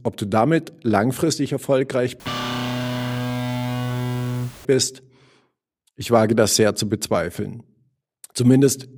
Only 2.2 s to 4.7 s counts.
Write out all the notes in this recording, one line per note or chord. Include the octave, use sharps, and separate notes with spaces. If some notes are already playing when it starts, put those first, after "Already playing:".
B2 D5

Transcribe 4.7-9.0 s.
bist. Ich wage das sehr zu bezweifeln. Zumindest